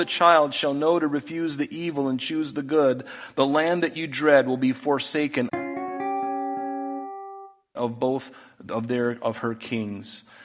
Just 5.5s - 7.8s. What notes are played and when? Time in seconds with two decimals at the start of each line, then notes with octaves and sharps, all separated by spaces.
5.53 C#4 F4
5.77 F#4
5.88 C#4
6.00 G4
6.23 C#4
6.57 C#4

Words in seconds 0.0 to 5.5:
the child shall know to refuse the evil and choose the good, the land that you dread will be forsaken